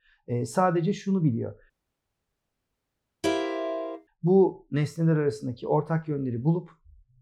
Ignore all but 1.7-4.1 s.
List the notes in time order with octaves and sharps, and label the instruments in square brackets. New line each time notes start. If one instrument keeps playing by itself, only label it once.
[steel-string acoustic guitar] E4 G4 A#4 C5 E5 F5